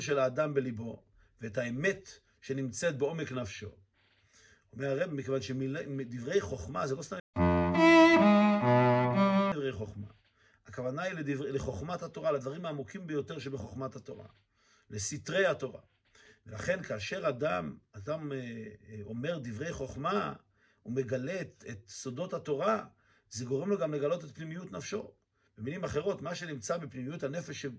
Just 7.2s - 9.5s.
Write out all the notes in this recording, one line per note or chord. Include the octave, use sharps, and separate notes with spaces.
F2
E4
G#3
B2
G3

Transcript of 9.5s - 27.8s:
דברי חוכמה. הכוונה היא לדבר, לחוכמת התורה, לדברים העמוקים ביותר שבחוכמת התורה, לסתרי התורה. ולכן כאשר אדם, אדם אה, אה, אומר דברי חוכמה, הוא מגלה את, את סודות התורה, זה גורם לו גם לגלות את פנימיות נפשו. במילים אחרות, מה שנמצא בפנימיות הנפש